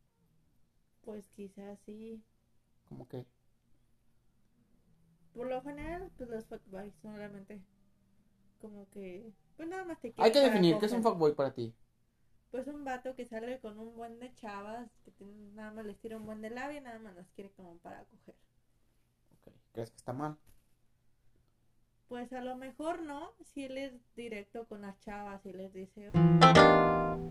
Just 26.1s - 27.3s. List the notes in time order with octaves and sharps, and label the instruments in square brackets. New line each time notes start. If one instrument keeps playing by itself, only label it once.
[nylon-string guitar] E3 F3
[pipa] A3 C4
[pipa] D#3 D4 F4 [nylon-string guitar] A3 B3 G4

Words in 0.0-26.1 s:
pues quizás sí. Como que, Por lo general, pues los fuckboys solamente como que... Pues nada más te hay que definir qué es un fuckboy para ti. Pues un vato que sale con un buen de chavas, que tiene- nada más les tira un buen de labio y nada más las quiere como para coger. Ok, ¿Crees que está mal? Pues a lo mejor no, si él es directo con las chavas y les dice,